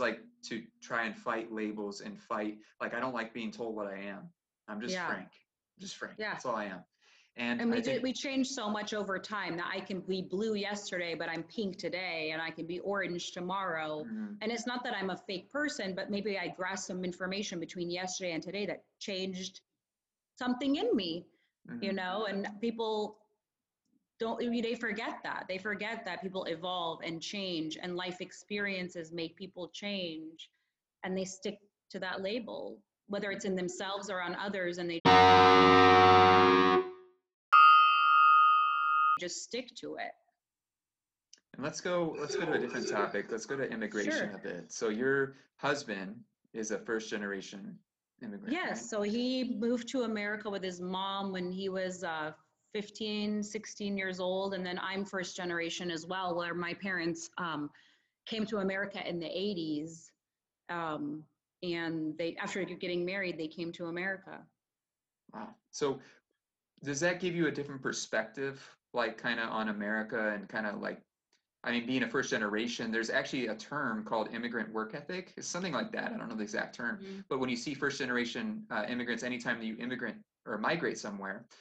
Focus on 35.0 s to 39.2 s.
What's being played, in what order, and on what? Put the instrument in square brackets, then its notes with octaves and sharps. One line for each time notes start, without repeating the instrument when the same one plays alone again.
[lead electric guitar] F#4 A#4
[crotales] D6 D#6 F6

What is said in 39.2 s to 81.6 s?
just stick to it. And let's go. Let's go to a different topic. Let's go to immigration Sure. a bit. So your husband is a first generation immigrant. Yes, right? so he moved to America with his mom when he was uh, 15, 16 years old. And then I'm first generation as well, where my parents um, came to America in the 80s. Um, and they, after getting married, they came to America. Wow. So does that give you a different perspective, like kind of on America and kind of like, I mean, being a first generation, there's actually a term called immigrant work ethic. It's something like that. I don't know the exact term, Mhm. but when you see first generation uh, immigrants, anytime that you immigrant or migrate somewhere,